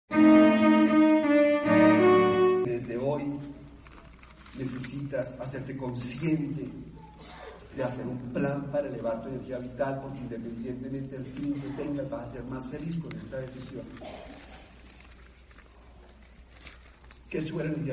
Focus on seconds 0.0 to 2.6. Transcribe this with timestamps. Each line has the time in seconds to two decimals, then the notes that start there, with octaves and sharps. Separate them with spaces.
0.12 A#2 A3 C4 D#4
0.90 D#4
1.27 D4
1.66 A2 F#3 A#3 D4 D#4
2.03 F#4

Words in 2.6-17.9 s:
desde hoy necesitas hacerte consciente de hacer un plan para elevar tu energía vital, porque independientemente del fin que tengas, vas a ser más feliz con esta decisión. ¿Qué es su energía